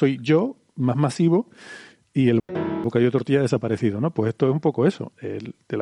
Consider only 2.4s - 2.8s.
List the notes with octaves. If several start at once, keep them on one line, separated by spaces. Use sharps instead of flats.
F#3
F#2 D#3 E3 G3 A3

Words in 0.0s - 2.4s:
soy yo, más masivo, y el